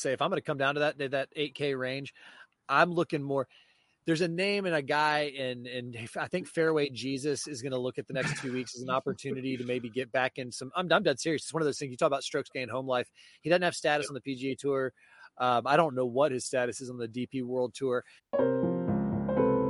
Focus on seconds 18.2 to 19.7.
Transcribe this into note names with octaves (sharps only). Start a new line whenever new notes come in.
C#5
C3 A#4 C5
F3
C#2
C#2
C5
C3 A4 B4